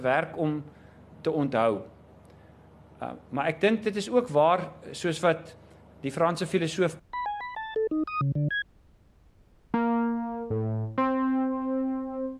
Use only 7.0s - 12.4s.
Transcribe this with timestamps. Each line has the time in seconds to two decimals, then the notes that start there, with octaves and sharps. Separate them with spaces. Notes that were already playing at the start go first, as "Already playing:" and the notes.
7.13 B5
7.26 G#5
7.41 B5
7.56 A5
7.76 A4
7.91 D#4
8.07 D#6
8.21 C#3
8.35 D3
8.51 G#6
9.74 A#3
10.50 A2
10.98 C4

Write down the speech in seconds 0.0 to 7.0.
werk om te onthou. Ehm uh, maar ek dink dit is ook waar soos wat die Franse filosoof